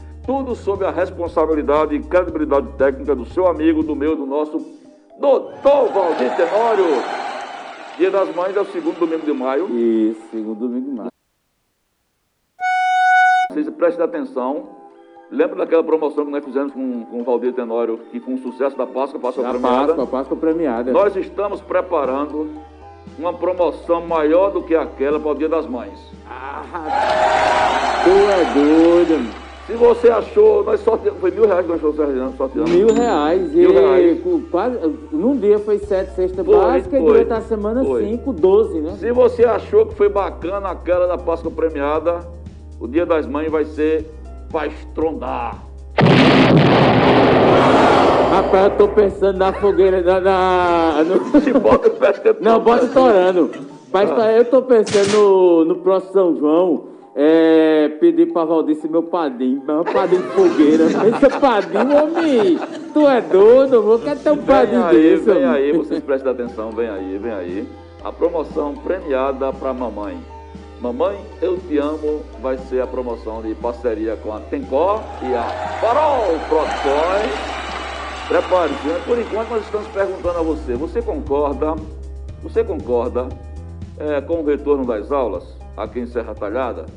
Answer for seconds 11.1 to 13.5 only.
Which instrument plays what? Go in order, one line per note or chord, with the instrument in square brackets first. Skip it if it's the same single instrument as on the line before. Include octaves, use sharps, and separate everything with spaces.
[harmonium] F#5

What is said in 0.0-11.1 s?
Tudo sob a responsabilidade e credibilidade técnica do seu amigo, do meu, do nosso doutor Valdir Tenório. Dia das Mães é o segundo domingo de maio. Isso, segundo domingo de maio.